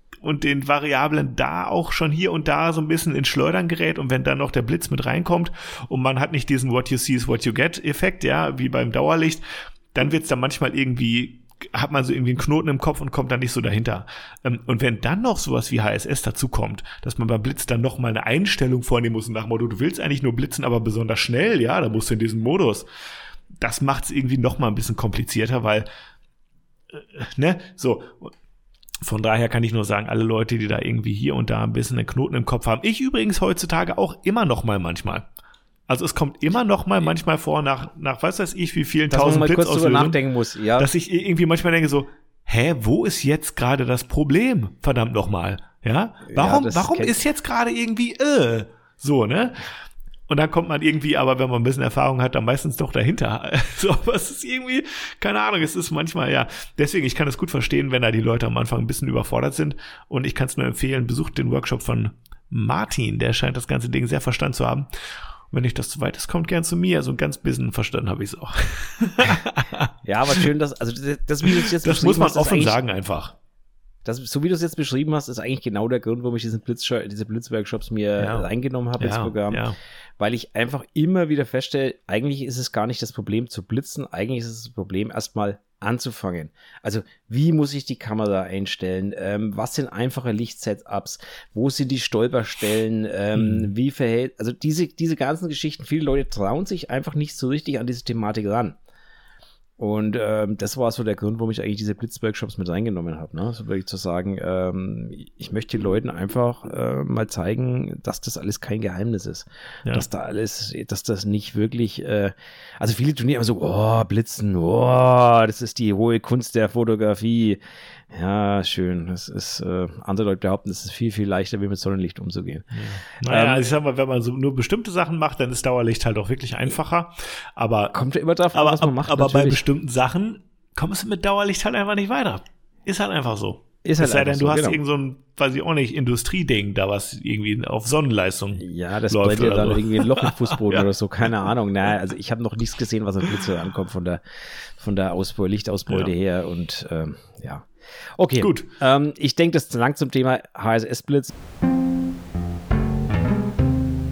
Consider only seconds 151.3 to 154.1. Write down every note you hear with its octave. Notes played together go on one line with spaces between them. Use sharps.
F3 C4
F2
F#1 A3
E2 G#2
B2 G3 G#3
D#2 C3 C4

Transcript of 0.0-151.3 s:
und den Variablen da auch schon hier und da so ein bisschen ins Schleudern gerät und wenn dann noch der Blitz mit reinkommt und man hat nicht diesen What you see is what you get Effekt, ja, wie beim Dauerlicht, dann wird's dann manchmal irgendwie hat man so irgendwie einen Knoten im Kopf und kommt dann nicht so dahinter. Ähm, und wenn dann noch sowas wie HSS dazu kommt, dass man beim Blitz dann noch mal eine Einstellung vornehmen muss nach Motto, du willst eigentlich nur blitzen, aber besonders schnell, ja, da musst du in diesen Modus das macht es irgendwie noch mal ein bisschen komplizierter, weil, äh, ne, so. Von daher kann ich nur sagen, alle Leute, die da irgendwie hier und da ein bisschen einen Knoten im Kopf haben. Ich übrigens heutzutage auch immer noch mal manchmal. Also es kommt immer noch mal manchmal vor, nach, nach was weiß ich, wie vielen dass tausend Blitz kurz nachdenken muss, ja. Dass ich irgendwie manchmal denke so, hä, wo ist jetzt gerade das Problem? Verdammt noch mal. Ja? Warum, ja, warum ist jetzt gerade irgendwie, äh, so, ne? Und dann kommt man irgendwie, aber wenn man ein bisschen Erfahrung hat, dann meistens doch dahinter. so, aber es ist irgendwie, keine Ahnung, es ist manchmal, ja. Deswegen, ich kann es gut verstehen, wenn da die Leute am Anfang ein bisschen überfordert sind. Und ich kann es nur empfehlen, besucht den Workshop von Martin. Der scheint das ganze Ding sehr verstanden zu haben. Und wenn nicht das zu weit ist, kommt gern zu mir. So ein ganz bisschen verstanden habe ich es auch. ja, aber schön, dass, also das, das, wie jetzt Das muss man offen sagen einfach das, so wie du es jetzt beschrieben hast, ist eigentlich genau der Grund, warum ich diesen Blitz, diese Blitzworkshops mir ja. reingenommen habe ja, ins Programm. Ja. Weil ich einfach immer wieder feststelle, eigentlich ist es gar nicht das Problem zu blitzen, eigentlich ist es das Problem erstmal anzufangen. Also wie muss ich die Kamera einstellen? Ähm, was sind einfache Lichtsetups? Wo sind die Stolperstellen? Ähm, mhm. Wie verhält, also diese, diese ganzen Geschichten, viele Leute trauen sich einfach nicht so richtig an diese Thematik ran. Und ähm, das war so der Grund, warum ich eigentlich diese Blitzworkshops mit reingenommen habe. Ne? So wirklich zu sagen, ähm, ich möchte den Leuten einfach äh, mal zeigen, dass das alles kein Geheimnis ist. Ja. Dass da alles, dass das nicht wirklich, äh, also viele tun immer so, oh, Blitzen, oh, das ist die hohe Kunst der Fotografie. Ja, schön. Das ist, äh, andere Leute behaupten, es ist viel, viel leichter, wie mit Sonnenlicht umzugehen. Ja. Naja, ähm, ich sag mal, wenn man so nur bestimmte Sachen macht, dann ist Dauerlicht halt auch wirklich einfacher. Aber kommt ja immer drauf an, was man macht. Aber natürlich. bei bestimmten Sachen kommst du mit Dauerlicht halt einfach nicht weiter. Ist halt einfach so. Ist halt es sei denn, du so, hast genau. irgend so ein, weiß ich auch nicht, Industrieding, da was irgendwie auf Sonnenleistung. Ja, das läuft ja dann so. irgendwie ein Loch im Fußboden ja. oder so, keine Ahnung. Naja, also ich habe noch nichts gesehen, was an Blitze ankommt von der von der Ausbeute, Lichtausbeute ja. her und ähm, ja. Okay. Gut. Ähm, ich denke, das ist lang zum Thema HSS-Blitz.